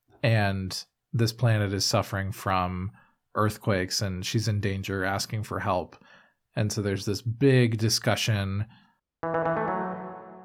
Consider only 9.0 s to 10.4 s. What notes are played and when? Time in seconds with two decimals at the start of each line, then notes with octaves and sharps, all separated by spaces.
9.23 E3
9.34 E3
9.45 E3
9.57 A3
9.68 F#3